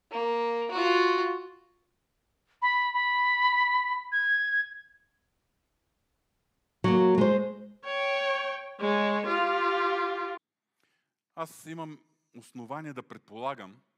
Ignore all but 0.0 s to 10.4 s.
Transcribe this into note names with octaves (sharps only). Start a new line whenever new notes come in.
A#3
F4 F#4
B5
B5
G#6
F#3 A#3
G#3 C5
C#5 G5
G#3 C#5
F4 G4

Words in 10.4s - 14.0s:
Аз имам основание да предполагам,